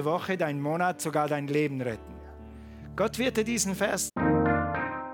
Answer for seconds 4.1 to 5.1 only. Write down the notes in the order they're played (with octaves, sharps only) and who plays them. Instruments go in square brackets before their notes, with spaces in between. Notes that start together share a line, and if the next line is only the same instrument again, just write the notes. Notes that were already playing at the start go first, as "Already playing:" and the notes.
[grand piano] F2 D#3 A#3 [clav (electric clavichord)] C4 D#4
[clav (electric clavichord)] D4 F4
C4 D#4